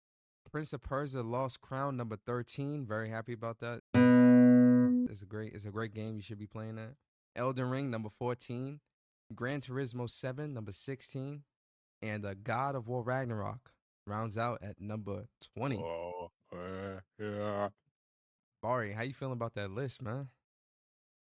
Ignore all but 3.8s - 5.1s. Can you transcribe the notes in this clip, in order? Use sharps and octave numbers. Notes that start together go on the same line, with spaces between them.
B2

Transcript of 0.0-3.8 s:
Prince of Persia: Lost Crown, number thirteen. Very happy about that.